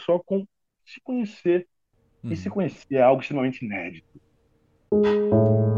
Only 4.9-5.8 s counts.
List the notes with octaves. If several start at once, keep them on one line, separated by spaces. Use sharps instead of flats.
G#3
A2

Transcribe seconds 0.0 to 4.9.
só com se conhecer. Hum. E se conhecer é algo extremamente inédito.